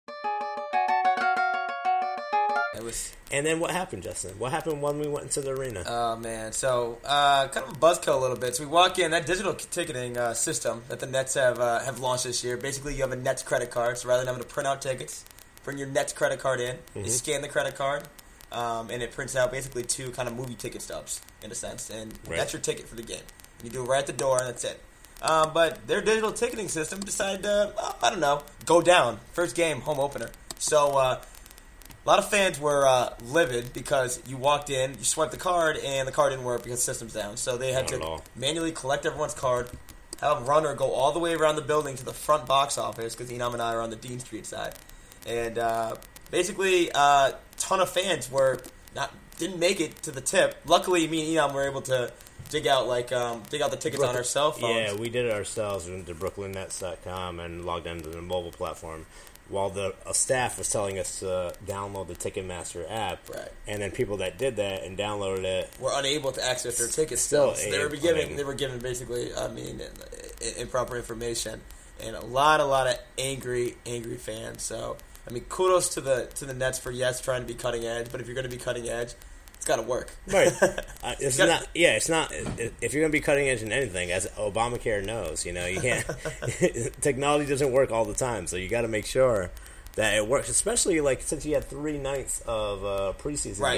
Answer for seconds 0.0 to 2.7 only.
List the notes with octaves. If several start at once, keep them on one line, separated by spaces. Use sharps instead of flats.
D5
G#4
D5
D5
F#4 G#5
F#4 A5
C#5 F#5
F#5
F#4 F5
F#4 F5
C#5
C#5
F#4
D5
D5
G#4
D5
F5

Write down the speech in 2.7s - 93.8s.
yeah, was- And then what happened, Justin? What happened when we went into the arena? Oh man, so uh, kind of a buzzkill a little bit. So we walk in that digital ticketing uh, system that the Nets have uh, have launched this year. Basically, you have a Nets credit card, so rather than having to print out tickets, bring your Nets credit card in. Mm-hmm. You scan the credit card, um, and it prints out basically two kind of movie ticket stubs in a sense, and Right. that's your ticket for the game. And you do it right at the door, and that's it. Um, but their digital ticketing system decided to, uh, I don't know, go down. First game, home opener. So uh, a lot of fans were uh, livid because you walked in, you swiped the card, and the card didn't work because the system's down. So they had Not to all. manually collect everyone's card, have a runner go all the way around the building to the front box office because Enam and I are on the Dean Street side, and uh, basically, a ton of fans were not didn't make it to the tip. Luckily, me and Enam were able to dig out like um, dig out the tickets on our cell phones. Yeah, we did it ourselves. We went to BrooklynNets.com and logged into the mobile platform. While the staff was telling us to download the Ticketmaster app, Right. and then people that did that and downloaded it were unable to access their tickets Still, they were I mean- they were given basically I mean improper information and a lot a lot of angry angry fans. So I mean kudos to the to the Nets for yes trying to be cutting edge, but if you're going to be cutting edge, it's got to work. Right. Uh, it's gotta- not. Yeah, it's not. If you're going to be cutting edge in anything, as Obamacare knows, you know, you can't. technology doesn't work all the time, so you got to make sure that it works. Especially like since you had three nights of uh, preseason Right.